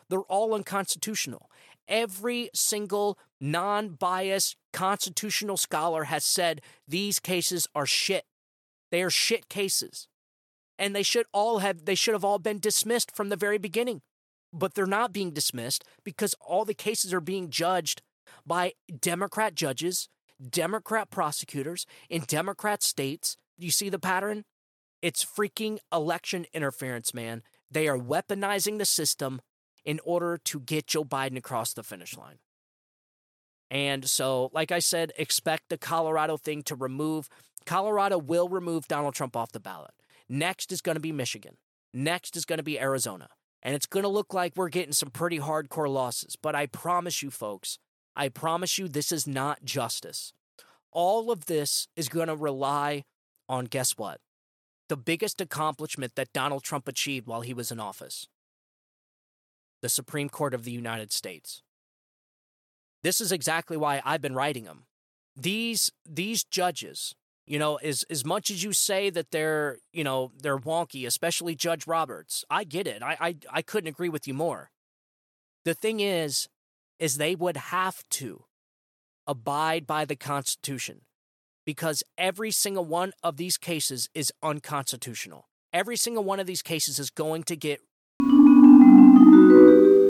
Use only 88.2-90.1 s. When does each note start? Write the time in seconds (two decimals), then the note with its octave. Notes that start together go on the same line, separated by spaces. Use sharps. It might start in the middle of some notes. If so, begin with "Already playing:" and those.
Already playing: B3 C#4
88.30 D4
88.47 B3
88.64 C4
88.81 G3
88.98 C4
89.16 D#4
89.33 F#4
89.50 B4
89.68 G4
89.85 G4